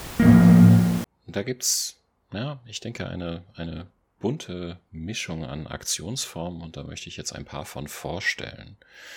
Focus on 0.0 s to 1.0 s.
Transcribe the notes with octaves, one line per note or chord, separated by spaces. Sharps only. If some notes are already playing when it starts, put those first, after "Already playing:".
A2 F3 A#3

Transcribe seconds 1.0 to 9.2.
da gibt's, ja, ich denke, eine, eine bunte Mischung an Aktionsformen und da möchte ich jetzt ein paar von vorstellen.